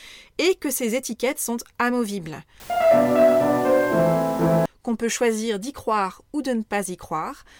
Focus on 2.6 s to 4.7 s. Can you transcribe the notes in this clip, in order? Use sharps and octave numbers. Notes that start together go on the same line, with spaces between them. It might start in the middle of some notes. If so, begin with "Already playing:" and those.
F5
E5
B2 B3 D4 D5
D5
E5
E5
B2 B3 D4 D5
D5
C5
E3 A3 C4 E4
E3 A3 C4 E4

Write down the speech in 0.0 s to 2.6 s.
et que ces étiquettes sont amovibles,